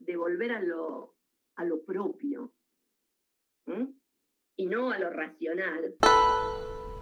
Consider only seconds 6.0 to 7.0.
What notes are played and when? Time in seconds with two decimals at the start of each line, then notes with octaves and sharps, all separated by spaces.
6.03 A4 B4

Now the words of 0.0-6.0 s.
de volver a lo, a lo propio, y no a lo racional,